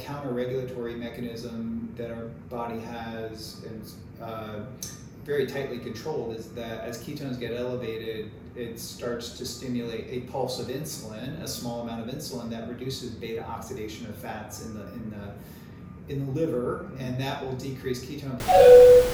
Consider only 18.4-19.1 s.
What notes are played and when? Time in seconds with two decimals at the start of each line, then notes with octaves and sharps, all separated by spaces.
18.48 F#5
18.53 C#5
18.59 B4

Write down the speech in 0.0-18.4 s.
counter regulatory mechanism that our body has and uh, very tightly controlled is that as ketones get elevated, it starts to stimulate a pulse of insulin, a small amount of insulin that reduces beta oxidation of fats in the in the in the liver, and that will decrease ketone